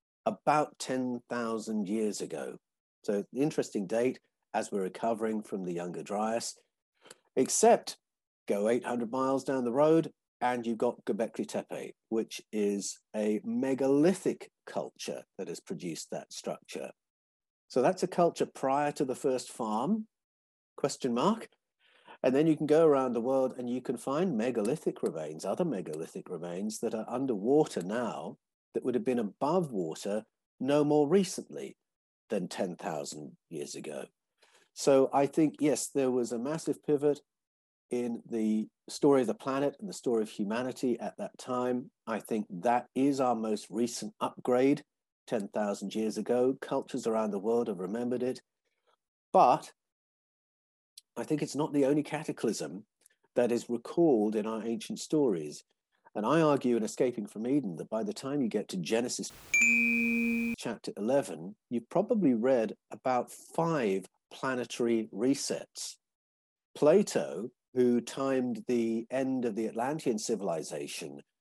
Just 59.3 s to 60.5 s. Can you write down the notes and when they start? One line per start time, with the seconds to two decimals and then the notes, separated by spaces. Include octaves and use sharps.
59.54 D7
59.61 A#3 D#7